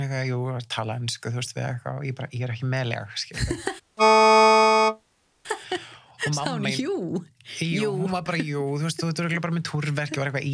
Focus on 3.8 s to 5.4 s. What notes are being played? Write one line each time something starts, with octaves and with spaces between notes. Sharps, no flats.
A3 C#6 D#6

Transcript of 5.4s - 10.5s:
og Sá hún, mín- jú, Jú, hún var bara, jú, þú veist, þú örugglega bara með túrverki, var eitthvað að